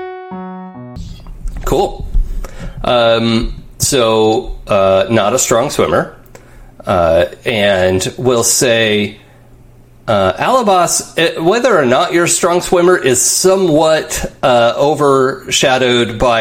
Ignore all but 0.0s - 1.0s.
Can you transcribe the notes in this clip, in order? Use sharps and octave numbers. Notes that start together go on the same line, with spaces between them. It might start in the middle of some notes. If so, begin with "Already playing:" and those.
Already playing: F#4
F#3
B2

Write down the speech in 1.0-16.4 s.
cool. Um, so, uh, not a strong swimmer, uh, and we'll say. Uh, Alabas, uh, whether or not you're a strong swimmer, is somewhat uh, overshadowed by